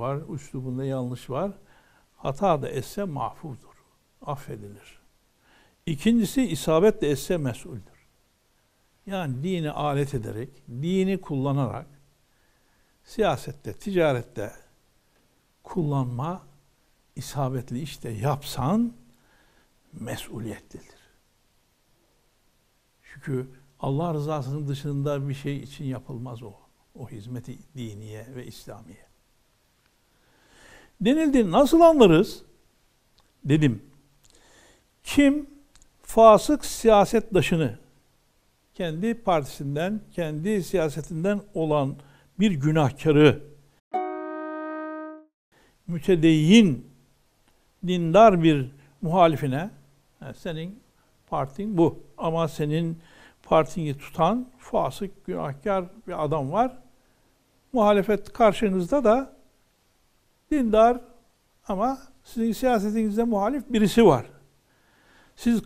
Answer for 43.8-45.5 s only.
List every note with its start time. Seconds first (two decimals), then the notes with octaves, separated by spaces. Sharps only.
43.94 D#4 F#4 F#5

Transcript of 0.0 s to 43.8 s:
var. Üslubunda yanlış var. Hata da etse mahfuvdur. Affedilir. İkincisi isabet de etse mesuldür. Yani dini alet ederek, dini kullanarak siyasette, ticarette kullanma isabetli işte yapsan mesuliyetlidir. Çünkü Allah rızasının dışında bir şey için yapılmaz o. O hizmeti diniye ve İslamiye. Denildi nasıl anlarız? Dedim. Kim fasık siyasetdaşını kendi partisinden, kendi siyasetinden olan bir günahkarı